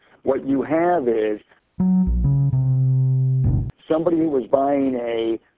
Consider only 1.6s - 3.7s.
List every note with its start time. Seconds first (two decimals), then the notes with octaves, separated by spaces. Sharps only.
1.80 F#3
2.06 A#1
2.24 C#3
2.53 C3
3.44 D1 G1 B2 D4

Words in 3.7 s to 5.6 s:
somebody who was buying a